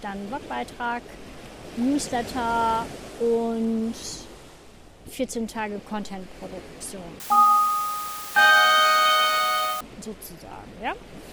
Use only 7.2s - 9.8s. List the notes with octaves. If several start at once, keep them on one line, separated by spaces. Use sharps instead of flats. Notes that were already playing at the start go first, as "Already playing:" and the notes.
G#5 D#6
D#5 F#5 G#5 G6